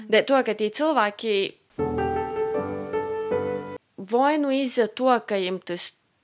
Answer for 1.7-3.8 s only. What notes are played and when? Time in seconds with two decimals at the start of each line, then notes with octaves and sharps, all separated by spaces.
1.78 E1 E2 D3 A4
1.98 G4
2.16 A4
2.36 A4
2.54 G2 D3 B3 D5
2.93 A4
3.31 G2 D3 B3 B4